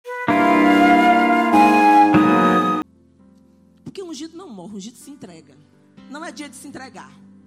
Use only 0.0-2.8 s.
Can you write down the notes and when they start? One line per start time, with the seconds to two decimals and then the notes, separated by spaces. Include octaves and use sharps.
0.06 B4
0.28 G2 A#3 E4 F4 F5
1.52 G#2 G#5
2.14 G#2 F#3 A#3 B3 D#6